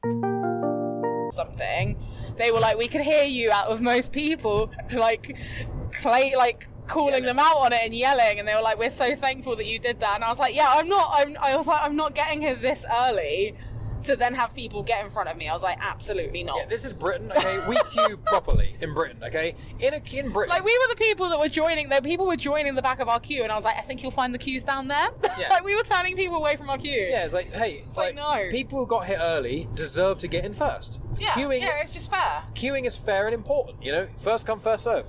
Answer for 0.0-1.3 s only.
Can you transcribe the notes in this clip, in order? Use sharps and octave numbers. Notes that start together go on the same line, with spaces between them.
A#2 A#3 A#4 A#5
G4 G5
F4 F5
D4 D5
A#4 A#5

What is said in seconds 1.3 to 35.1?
something. They were like, we could hear you out of most people, like, play, like, calling them out on it and yelling and they were like we're so thankful that you did that. And i was like yeah i'm not I'm, i was like i'm not getting here this early to then have people get in front of me i was like absolutely not Yeah, this is Britain. Okay, we queue properly in Britain. Okay, in a in Britain. Like we were the people that were joining. The people were joining the back of our queue, and I was like, I think you'll find the queues down there. Yeah. like we were turning people away from our queue. Yeah, it's like, hey, it's like, no. People who got here early deserve to get in first. yeah, Queuing, yeah. It's just fair. queuing is fair and important. You know, first come, first serve.